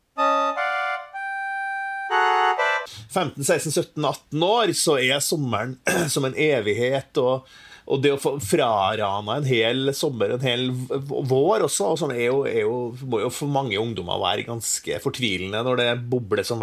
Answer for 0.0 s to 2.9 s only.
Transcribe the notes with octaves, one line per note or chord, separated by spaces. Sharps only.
C#4 D#5 A5 D#6
D5 F5 F#5 C6
G5
F#4 G#4 A4 F#5 A#5 F#6
B4 C5 D5 E5 A5 B5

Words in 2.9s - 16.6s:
15-16-17-18 år, så er sommeren som en evighet. og og det å få frarana en hel sommer, en hel vår også, og sånn er jo, er jo, må jo for mange ungdommer være ganske fortvilende når det bobler som